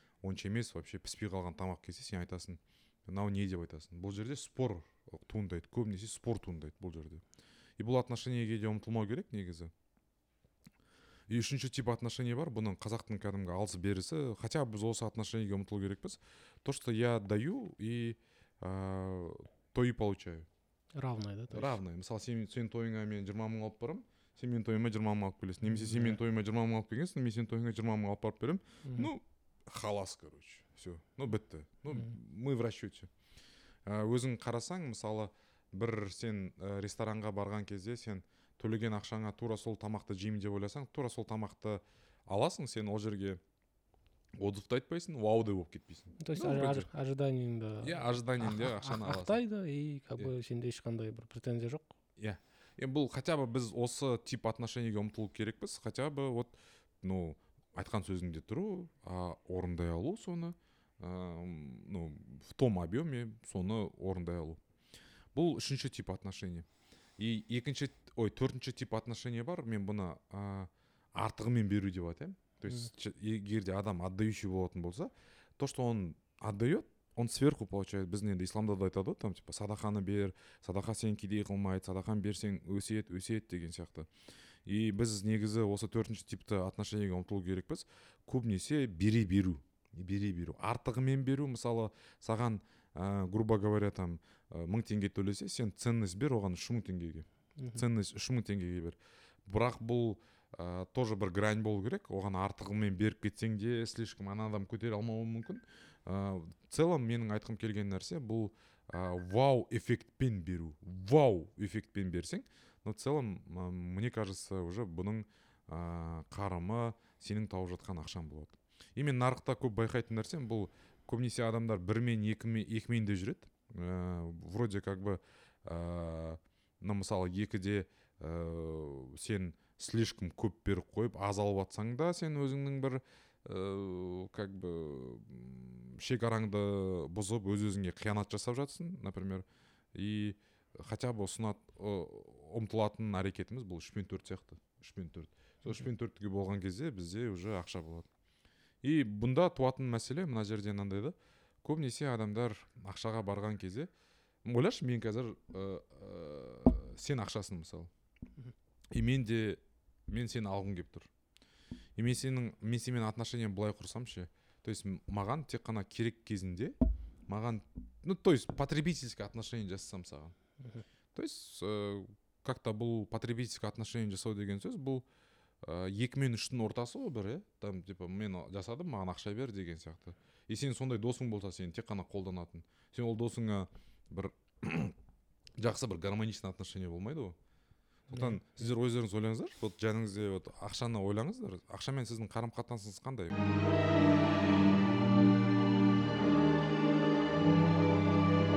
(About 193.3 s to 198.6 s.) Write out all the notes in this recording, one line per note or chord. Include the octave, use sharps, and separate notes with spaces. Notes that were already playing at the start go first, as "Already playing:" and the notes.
Already playing: G2 D#3 G#3 D#4 D#5
E4 E5
D4 D5
A#2 G3
D4 D5
D#2 D#3 G#3 D4 D5
G2 E3 G#3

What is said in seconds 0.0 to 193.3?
онша емес вообще піспей қалған тамақ келсе сен айтасың мынау не? деп айтасың. Бұл жерде спор туындайды көбінесе спор туындайды бұл жерде. И бұл отношениеге де ұмтылмау керек негізі. И үшінші тип отношений бар бұның қазақтың кәдімгі алыс берісі хотя біз осы отношениеге ұмтылу керекпіз. То что я даю и ыыы то и получаю. Равный да есть? равный мысалы сен сенің тойыңа мен жиырма мың алып барамын сен менің тойыма жиырма мың алып келесің. Немесе сен менің тойыма жиырма мың алып келгенсің мен сенің тойыңа жиырма мың алып барып беремін. Ну халас короче все ну бітті. Ну мы в расчете. ә, өзің қарасаң мысалы бір сен ә, ресторанға барған кезде сен төлеген ақшаңа тура сол тамақты жеймін деп ойласаң тура сол тамақты аласың сен ол жерге отзыв та айтпайсың вау да болып кетпейсің. То есть ожиданиеңді иә ожиданиеңде ақ- ақшаны ақ- аласың. ақтайды и как Иә. бы сенде ешқандай бір претензия жоқ. Иә. Енді бұл хотя бы біз осы тип отношениеге ұмтылу керекпіз. Хотя бы вот ну айтқан сөзіңде тұру а, орындай алу соны а, ну в том объеме соны орындай алу бұл үшінші тип отношения и екінші ой төртінші тип отношения бар мен бұны а, артығымен беру деп айтаймын то есть егер де адам отдающий болатын болса то что он отдает он сверху получает. Біздің енді исламда да айтады ғой там типа садақаны бер садақа сені кедей қылмайды садақаны берсең өсиет өсиет деген сияқты. И біз негізі осы төртінші типті отношениеге ұмтылу керекпіз. Көбінесе бере беру. Бере беру артығымен беру. Мысалы саған ә, грубо говоря там ә, мың теңге төлесе сен ценность бер оған үш мың теңгеге. Ценность үш мың теңгеге бер. Бірақ бұл ә, тоже бір грань болу керек. Оған артығымен беріп кетсең де слишком ана адам көтере алмауы мүмкін. Ә, в целом менің айтқым келген нәрсе бұл ә, вау эффектпен беру. Вау эффектпен берсең но в целом ә, мне кажется уже бұның ә, қарымы сенің тауып жатқан ақшаң болады. И мен нарықта көп байқайтын нәрсем бұл көбінесе адамдар бірмен екімен екімен де жүреді. Ә, вроде как бы ә, ну мысалы екіде ә, сен слишком көп беріп қойып аз алып жатсаң да сен өзіңнің бір ә, как бы шекараңды бұзып өз өзіңе қиянат жасап жатсың например. И хотя бы ұсынат ұмтылатын әрекетіміз бұл үш пен төрт сияқты. Үш пен төрт. Сол үш пен төрттіге болған кезде бізде уже ақша болады. И бұнда туатын мәселе мына жерде мынандай да. Көбінесе адамдар ақшаға барған кезде ойлашы мен қазір ә, ә, сен ақшасың мысалы. И мен де мен сені алғым келіп тұр. И мен сенің мен сенімен отношения былай құрсам ше то есть маған тек қана керек кезінде маған ну то есть потребительский отношение жасасам саған. То есть ә, как то бұл потребительский отношение жасау деген сөз бұл екі мен үштің ортасы ғой бір иә? Там типа мен жасадым маған ақша бер деген сияқты. И сен сондай досың болса сені тек қана қолданатын. Сен ол досыңа бір жақсы бір гармоничный отношение болмайды ғой. Сондықтан сіздер өздеріңіз ойлаңыздар вот жаныңызде вот ақшаны ойлаңыздар. Ақшамен сіздің қарым қатынасыңыз қандай?